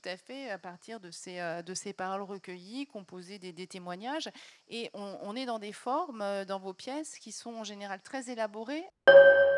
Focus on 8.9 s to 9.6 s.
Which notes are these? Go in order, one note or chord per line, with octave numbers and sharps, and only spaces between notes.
C#5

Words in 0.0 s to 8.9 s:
à fait, à partir de ces, euh, de ces paroles recueillies, composer des, témoignages. Et on, est dans des formes, dans vos pièces, qui sont en général très élaborées